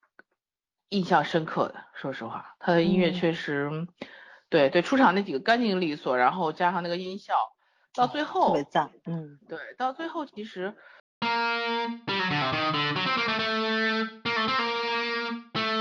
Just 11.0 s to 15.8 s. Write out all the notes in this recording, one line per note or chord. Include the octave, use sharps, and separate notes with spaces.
A#3
G3
F#3
D3
C3
D#3
D3
F#3
C4
A#3
A3
A3
A#3
A3
C4
A#3
A3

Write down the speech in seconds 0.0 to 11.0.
印象深刻的，说实话，他的音乐嗯。确实，对对，出场那几个干净利索，然后加上那个音效，到最后特别赞，嗯。对，到最后其实，